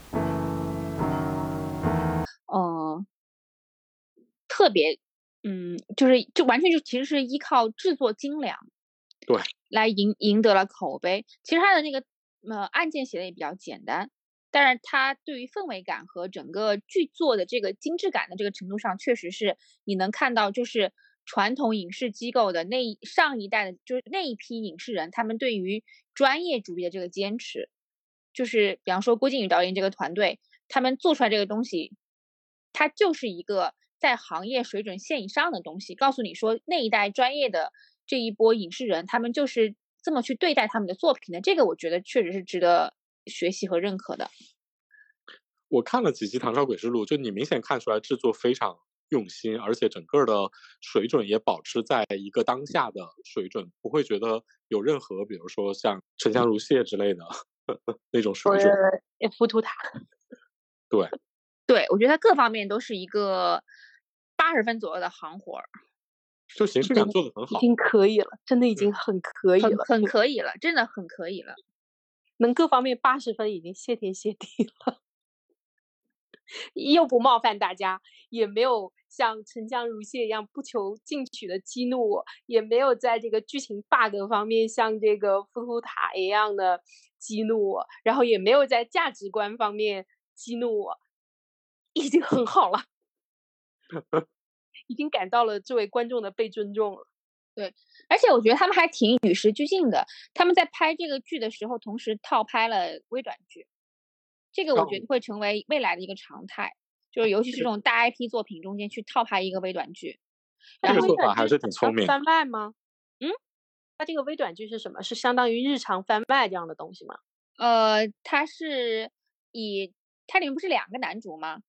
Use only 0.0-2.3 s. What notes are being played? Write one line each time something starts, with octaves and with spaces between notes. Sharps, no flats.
F#1 F#2 E3 A3
F#1 F#2 D#3 F#3
E2 D#3 A3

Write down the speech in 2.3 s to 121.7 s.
呃，特别。嗯，就是就完全就其实是依靠制作精良，对，来赢赢得了口碑。其实他的那个呃案件写的也比较简单，但是他对于氛围感和整个剧作的这个精致感的这个程度上，确实是你能看到，就是传统影视机构的那上一代的，就是那一批影视人，他们对于专业主义的这个坚持，就是比方说郭靖宇导演这个团队，他们做出来这个东西，它就是一个。在行业水准线以上的东西，告诉你说那一代专业的这一波影视人，他们就是这么去对待他们的作品的。这个我觉得确实是值得学习和认可的。我看了几集《唐朝诡事录》，就你明显看出来制作非常用心，而且整个的水准也保持在一个当下的水准，不会觉得有任何，比如说像沉香如屑之类的那种水准。浮屠塔，对，对我觉得它各方面都是一个八十分左右的行活儿，就形式感做的很好，已经可以了，真的已经很可以了，很可以了，真的很可以了，能各方面八十分已经谢天谢地了。又不冒犯大家，也没有像沉江如屑一样不求进取的激怒我，也没有在这个剧情 bug 方面像这个浮屠塔一样的 激怒我，然后也没有在价值观方面激怒我，已经很好了，已经感到了这位观众的被尊重了。对，而且我觉得他们还挺与时俱进的，他们在拍这个剧的时候，同时套拍了微短剧。这个我觉得会成为未来的一个常态，就是尤其是这种大 IP 作品中间去套拍一个微短剧，这个做法还是挺聪明。番外吗？嗯，它这个微短剧是什么？是相当于日常番外这样的东西吗？呃，它是以它里面不是两个男主吗？